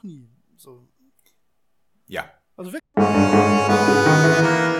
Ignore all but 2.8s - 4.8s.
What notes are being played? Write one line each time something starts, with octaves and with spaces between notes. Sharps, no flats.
G#2 C#4
G2
G#2
G#2 B3
C#3
D#3
E3
A#3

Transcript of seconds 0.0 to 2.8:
nie. So. Ja. Also wirklich.